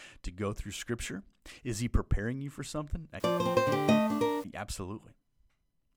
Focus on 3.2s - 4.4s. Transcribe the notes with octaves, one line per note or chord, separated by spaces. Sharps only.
F3 D5
C5
C4
C5
D3
G4
A3 D#5
D4
A#4